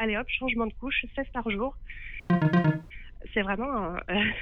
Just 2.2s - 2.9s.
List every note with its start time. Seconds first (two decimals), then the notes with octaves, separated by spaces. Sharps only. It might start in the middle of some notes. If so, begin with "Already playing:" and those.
2.30 F3
2.42 D#3
2.53 F3
2.64 D#3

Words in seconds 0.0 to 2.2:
Allez hop, changement de couche, 16 par jour.